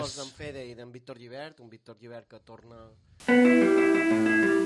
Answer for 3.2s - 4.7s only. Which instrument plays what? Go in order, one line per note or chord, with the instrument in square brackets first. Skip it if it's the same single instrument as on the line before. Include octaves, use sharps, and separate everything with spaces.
[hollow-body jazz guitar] B3
E4
G3
E4
E4
A2
E4
G3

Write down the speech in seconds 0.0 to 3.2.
Gols d'en Fede i d'en Víctor Givert, un Víctor Givert que torna,